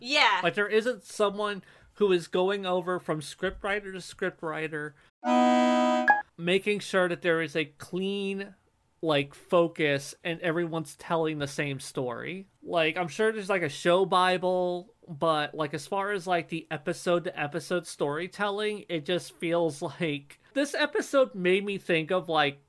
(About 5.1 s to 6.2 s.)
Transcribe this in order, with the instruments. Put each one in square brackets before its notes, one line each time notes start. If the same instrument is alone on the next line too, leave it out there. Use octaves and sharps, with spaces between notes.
[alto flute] B3 [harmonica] D#4 E4 F#5
[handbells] G#5 G#6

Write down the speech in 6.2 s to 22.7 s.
making sure that there is a clean like focus and everyone's telling the same story. Like I'm sure there's like a show bible, but like as far as like the episode to episode storytelling, it just feels like this episode made me think of like